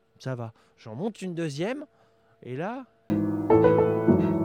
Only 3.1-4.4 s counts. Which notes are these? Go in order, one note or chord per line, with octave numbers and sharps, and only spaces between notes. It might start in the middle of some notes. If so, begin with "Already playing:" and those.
Already playing: G#1 G#2 E3
A1 A2 E3 A4
B4
A4
G#1 F#2 E3